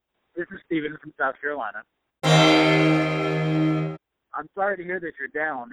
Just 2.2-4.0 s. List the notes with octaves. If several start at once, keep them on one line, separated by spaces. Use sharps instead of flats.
D#2 D#3 C4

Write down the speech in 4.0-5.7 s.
I'm sorry to hear that you're down.